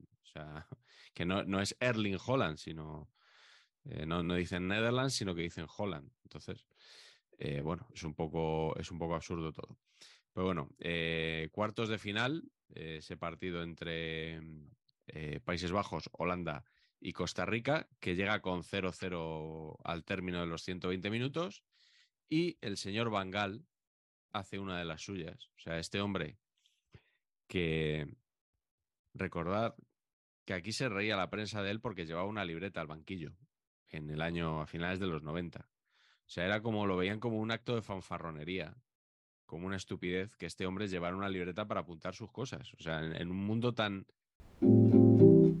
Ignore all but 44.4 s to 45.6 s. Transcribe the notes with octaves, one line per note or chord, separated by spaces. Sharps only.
A2 G3 C4 F4
A2 G3 C4 F4
E3 G3 C4 E4 G4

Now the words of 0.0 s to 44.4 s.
O sea, que no, no es Erling Holland, sino. no, no dicen Netherlands, sino que dicen Holland. Entonces, bueno, es un, poco, es un poco absurdo todo. Pero bueno, cuartos de final, ese partido entre eh, Países Bajos, Holanda y Costa Rica, que llega con 0-0 al término de los 120 minutos. Y el señor Bangal hace una de las suyas. O sea, este hombre que recordad que aquí se reía la prensa de él porque llevaba una libreta al banquillo en el año a finales de los 90. O sea, era como lo veían como un acto de fanfarronería, como una estupidez que este hombre llevara una libreta para apuntar sus cosas. O sea, en un mundo tan